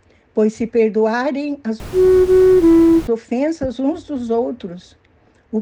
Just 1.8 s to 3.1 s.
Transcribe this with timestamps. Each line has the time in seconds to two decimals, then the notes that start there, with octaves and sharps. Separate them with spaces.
1.93 F#4
2.27 F#4
2.61 E4